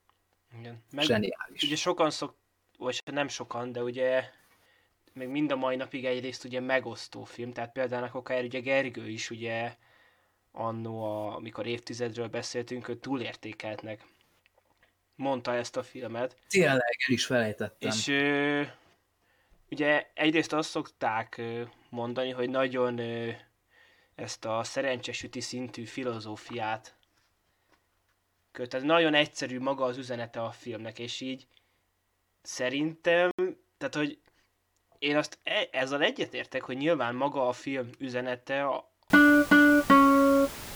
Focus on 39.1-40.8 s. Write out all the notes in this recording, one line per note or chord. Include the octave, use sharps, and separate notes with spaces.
D4
D4
C#4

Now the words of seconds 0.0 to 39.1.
igen. Meg, Zseniális. ugye sokan szok, vagy nem sokan, de ugye még mind a mai napig egyrészt ugye megosztó film, tehát például akár ugye Gergő is ugye annó, amikor évtizedről beszéltünk, ő túlértékeltnek mondta ezt a filmet. Tényleg el is felejtettem. És ö, ugye egyrészt azt szokták mondani, hogy nagyon ö, ezt a szerencsesüti szintű filozófiát köt. Tehát nagyon egyszerű maga az üzenete a filmnek, és így szerintem, tehát hogy én azt e- ezzel egyetértek, hogy nyilván maga a film üzenete, a-